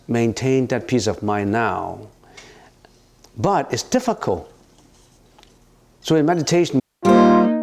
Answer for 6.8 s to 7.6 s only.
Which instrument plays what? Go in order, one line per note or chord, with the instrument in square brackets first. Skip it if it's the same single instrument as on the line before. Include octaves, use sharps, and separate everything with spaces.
[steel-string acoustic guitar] G3 C5 [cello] A#3 D#4 [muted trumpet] F4